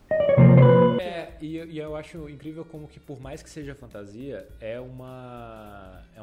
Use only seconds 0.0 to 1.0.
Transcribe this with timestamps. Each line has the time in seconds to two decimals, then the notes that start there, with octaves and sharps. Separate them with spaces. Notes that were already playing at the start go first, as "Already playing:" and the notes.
0.11 D#5
0.20 D5
0.29 C#5
0.37 C3 F3 A#3 C5
0.57 C5
0.62 B4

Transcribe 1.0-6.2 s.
é. E, e, eu acho incrível como que, por mais que seja fantasia, é uma, é